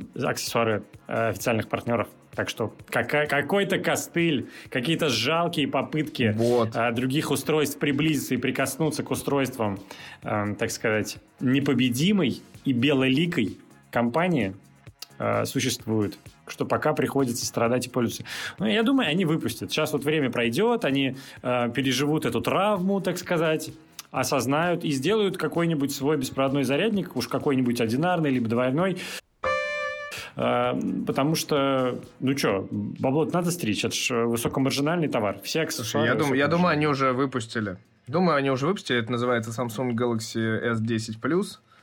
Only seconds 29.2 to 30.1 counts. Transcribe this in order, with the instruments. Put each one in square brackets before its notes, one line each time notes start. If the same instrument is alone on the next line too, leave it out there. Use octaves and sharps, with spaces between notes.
[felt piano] C5 D6 [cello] D5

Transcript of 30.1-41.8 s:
э, потому что, ну что, бабло надо стричь, это же высокомаржинальный товар. Все аксессуары я, дум, я думаю, они уже выпустили. Думаю, они уже выпустили, это называется Samsung Galaxy S10 Plus